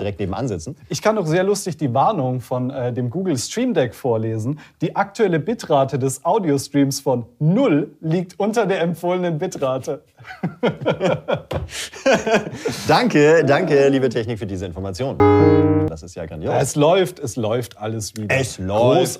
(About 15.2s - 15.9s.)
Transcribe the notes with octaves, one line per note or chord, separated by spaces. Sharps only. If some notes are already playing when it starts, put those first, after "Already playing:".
Already playing: G2 G#4
D#3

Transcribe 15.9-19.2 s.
Das ist ja grandios. Es läuft, es läuft alles wieder. Es läuft.